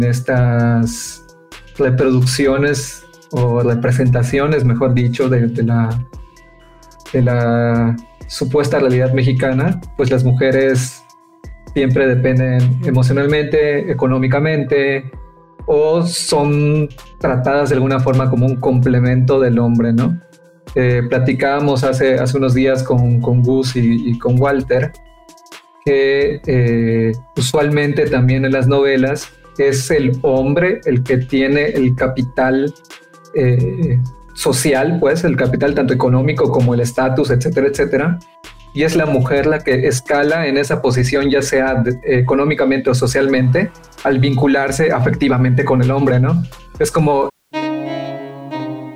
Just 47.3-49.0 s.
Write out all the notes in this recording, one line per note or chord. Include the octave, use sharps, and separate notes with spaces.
C#3 D#4
E4
C#3
C3 D#4